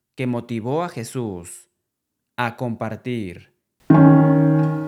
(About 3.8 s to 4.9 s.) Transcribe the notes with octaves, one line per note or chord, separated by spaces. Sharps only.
D#3 C#4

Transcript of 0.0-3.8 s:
que motivó a Jesús a compartir